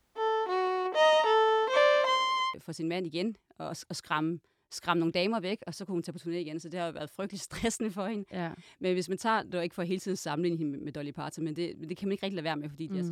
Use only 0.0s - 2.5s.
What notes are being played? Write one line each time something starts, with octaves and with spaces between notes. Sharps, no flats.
A4
F#4
D#5 A#5
A4
C5 D5
C6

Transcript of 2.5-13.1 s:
for sin mand igen, og, og skræmme, skræmme nogle damer væk, og så kunne hun tage på turné igen, så det har jo været frygtelig stressende for hende. Ja. Men hvis man tager, det var ikke for hele tiden sammenligne hende med, Dolly Parton, men det, det kan man ikke rigtig lade være med, fordi de er Mm.